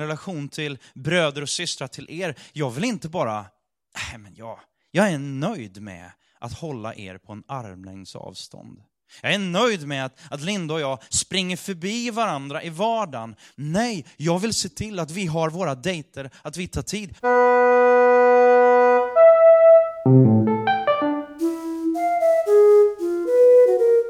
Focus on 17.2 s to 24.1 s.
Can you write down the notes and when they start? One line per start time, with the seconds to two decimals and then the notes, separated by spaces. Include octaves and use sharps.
17.24 B3 B4
19.15 E5
20.06 C3
20.25 A2
20.47 A4
20.67 G5
20.87 D5
21.02 D4
21.40 E4
21.96 F5
22.20 E5
22.46 G#4
23.00 F4
23.26 B4
23.67 F#4
23.78 A#4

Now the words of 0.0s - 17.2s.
relation till bröder och systrar till er, jag vill inte bara, nej men jag, jag är nöjd med att hålla er på en armlängds avstånd. Jag är nöjd med att, att Linda och jag springer förbi varandra i vardagen. Nej, jag vill se till att vi har våra dejter, att vi tar tid.